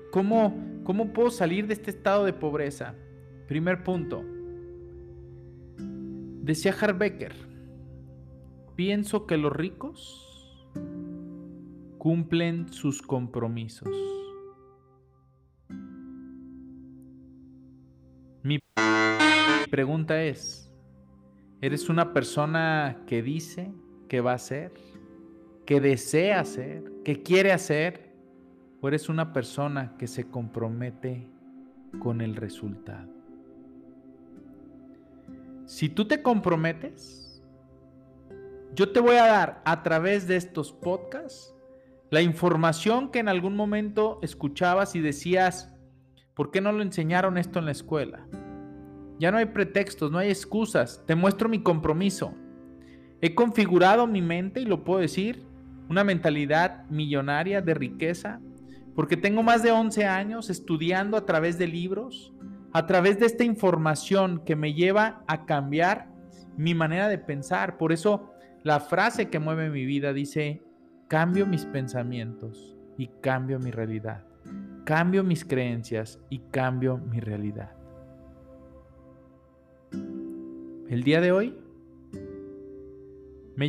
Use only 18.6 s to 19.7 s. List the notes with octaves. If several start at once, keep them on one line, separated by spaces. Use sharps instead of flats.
A2
D#4
D3